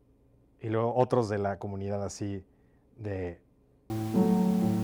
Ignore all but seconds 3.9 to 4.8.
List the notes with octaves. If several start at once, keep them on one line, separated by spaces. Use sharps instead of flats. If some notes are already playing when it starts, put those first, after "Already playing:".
Already playing: A2
F#3 A3
A2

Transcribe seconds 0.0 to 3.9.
Y luego otros de la comunidad así, de